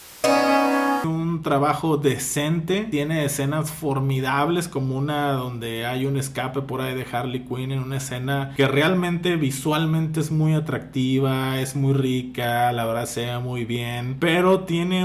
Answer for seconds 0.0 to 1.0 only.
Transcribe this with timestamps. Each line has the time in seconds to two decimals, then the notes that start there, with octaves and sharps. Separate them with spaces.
0.24 B3 C#4 D#4
0.47 C#4
0.70 C#4